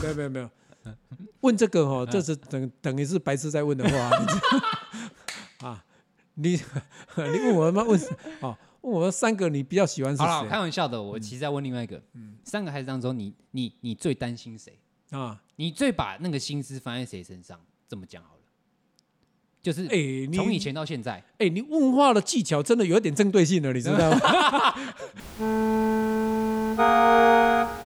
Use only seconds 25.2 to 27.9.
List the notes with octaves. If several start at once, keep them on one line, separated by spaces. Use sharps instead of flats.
A3
A#3 G#4 A#4 F#5 D#6